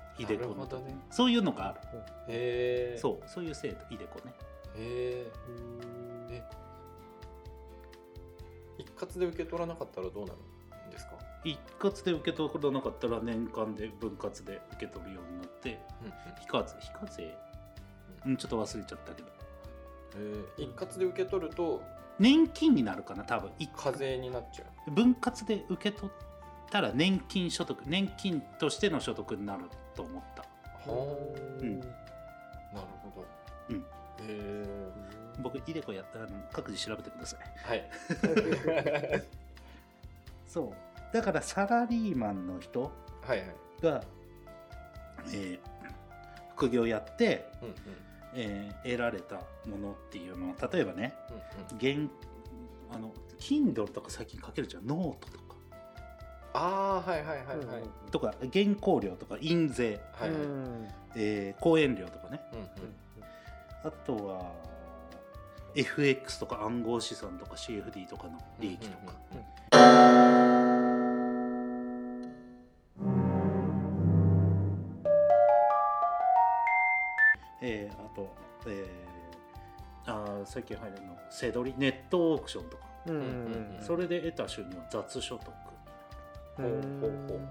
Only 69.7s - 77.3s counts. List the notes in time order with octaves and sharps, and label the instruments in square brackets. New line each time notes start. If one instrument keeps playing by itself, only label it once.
[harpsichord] B2 D3 C4
[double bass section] F#2 C3 D#3 F#3 G3
E2 G2 D#3
[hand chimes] D5
F5
G#5
D6
F5
F#5
A#5
C7
A6